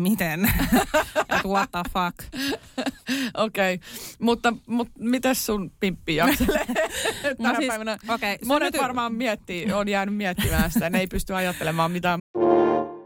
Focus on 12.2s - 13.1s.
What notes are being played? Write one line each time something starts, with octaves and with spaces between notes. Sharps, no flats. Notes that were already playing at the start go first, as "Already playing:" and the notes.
D#2 A2 F4